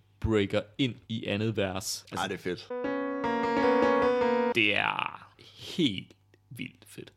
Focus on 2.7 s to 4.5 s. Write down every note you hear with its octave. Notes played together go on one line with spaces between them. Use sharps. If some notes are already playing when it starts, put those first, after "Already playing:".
Already playing: B3
C#4
A#3
A#3
C#4
B3
C#4
B3
A#3